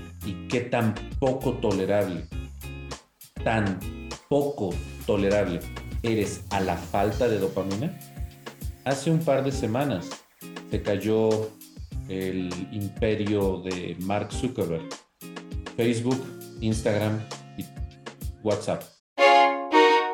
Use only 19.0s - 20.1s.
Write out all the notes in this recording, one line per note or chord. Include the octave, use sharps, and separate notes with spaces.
C#4 F4 G#4 C#5
D#4 F#4 A#4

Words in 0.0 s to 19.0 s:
y qué tan poco tolerable, tan poco tolerable eres a la falta de dopamina? Hace un par de semanas se cayó el imperio de Mark Zuckerberg, Facebook, Instagram y WhatsApp,